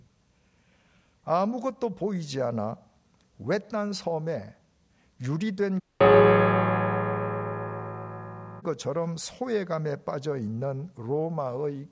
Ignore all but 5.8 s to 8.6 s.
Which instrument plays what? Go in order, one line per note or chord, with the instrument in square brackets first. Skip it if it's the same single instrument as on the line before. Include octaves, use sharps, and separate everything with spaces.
[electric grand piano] A1 F#3 G#4 C#5